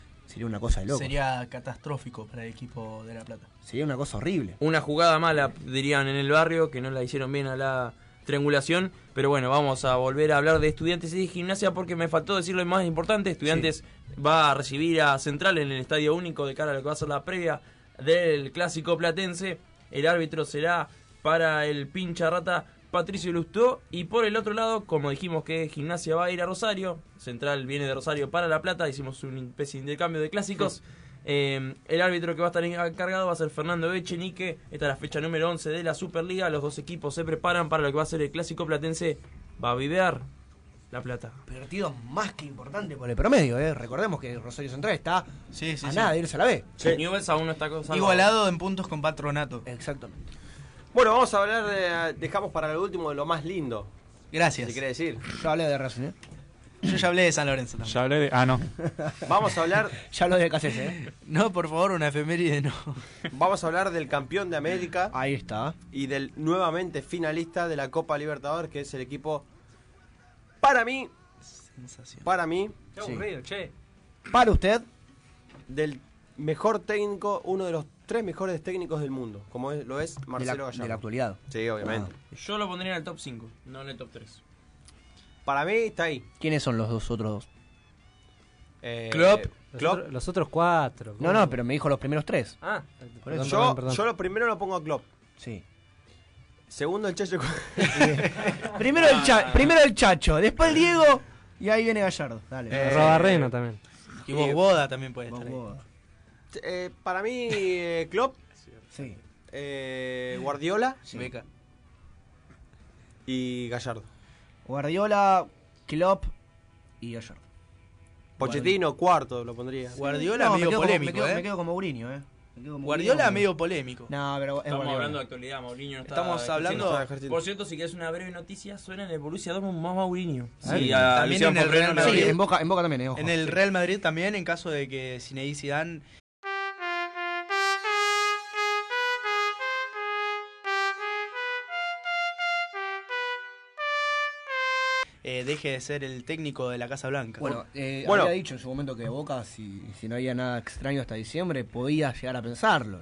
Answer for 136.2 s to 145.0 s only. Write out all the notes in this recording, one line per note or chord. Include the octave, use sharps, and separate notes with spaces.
G4
F4
F4
G4
G#4
G#4
B4
G#4
C5
G#4
G4
G#4
B4
F5
F5
F5
G4
B4
D5
C5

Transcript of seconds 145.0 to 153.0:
eh, deje de ser el técnico de la Casa Blanca. Bueno, eh, Bueno. había dicho en su momento que Boca, si, si no había nada extraño hasta diciembre, podía llegar a pensarlo.